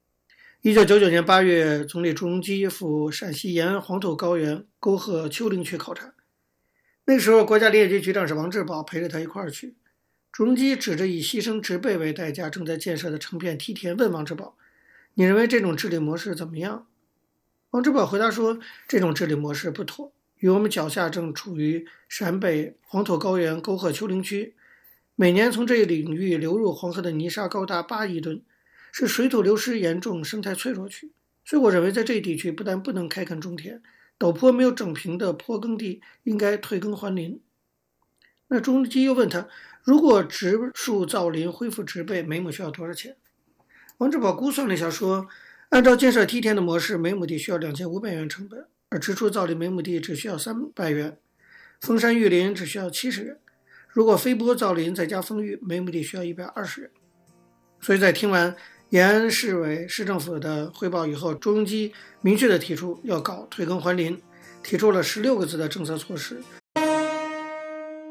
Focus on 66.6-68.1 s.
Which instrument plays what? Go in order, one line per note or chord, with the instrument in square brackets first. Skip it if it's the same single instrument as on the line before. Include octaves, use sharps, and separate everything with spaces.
[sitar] D#4